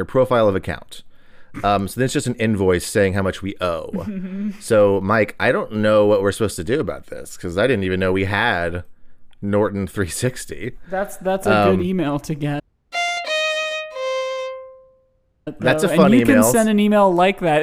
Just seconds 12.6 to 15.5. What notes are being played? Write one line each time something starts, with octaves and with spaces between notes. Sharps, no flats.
F5
D#5
C5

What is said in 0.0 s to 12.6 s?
profile of account. Um, so then it's just an invoice saying how much we owe. so, Mike, I don't know what we're supposed to do about this because I didn't even know we had Norton 360. That's that's a good email to get.